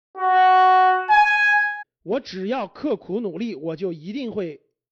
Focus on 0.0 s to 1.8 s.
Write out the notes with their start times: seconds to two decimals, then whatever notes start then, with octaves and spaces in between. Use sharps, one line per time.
0.17 F#4
1.10 G#5